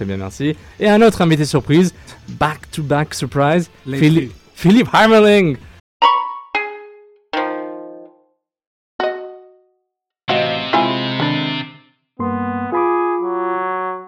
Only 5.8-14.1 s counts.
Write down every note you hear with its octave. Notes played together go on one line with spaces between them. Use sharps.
A#5 B5 C#6
G#4
D#3 F3
F#4 D#5
A1 C3 F#4 C5 D#5 F5 D7
G#3 C4 E4 F4 G#5 B5
D3 D#3 D4 B5 A6
G2 A#3 B3 C6
F4 G#4 B5 D6
F#3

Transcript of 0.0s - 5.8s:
bien, merci. Et un autre invité surprise, back to back surprise, Philippe, Philippe Heimerling,